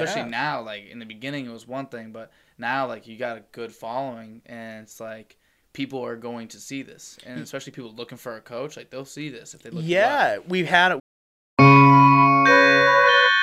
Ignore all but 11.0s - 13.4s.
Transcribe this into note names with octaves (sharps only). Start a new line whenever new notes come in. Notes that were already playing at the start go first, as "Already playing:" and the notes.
C#3 B5 C#6 C#7 D#7
B4 C#5 G6 A#6 D#7
F#6 A6 G7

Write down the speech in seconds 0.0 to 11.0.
especially now like in the beginning it was one thing but now like you got a good following and it's like people are going to see this, and especially people looking for a coach, like they'll see this if they look. Yeah, we had it.